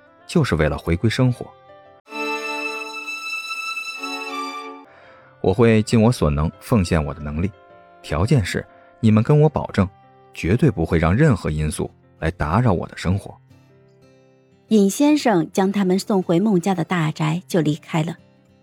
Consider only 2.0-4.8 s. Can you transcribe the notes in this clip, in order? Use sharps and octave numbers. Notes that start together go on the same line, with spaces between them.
A3 D4 A4 E6
E6
C#4 F#4 A4 E6
D6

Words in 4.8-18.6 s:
我会尽我所能奉献我的能力，条件是你们跟我保证，绝对不会让任何因素来打扰我的生活。”尹先生将他们送回孟家的大宅，就离开了。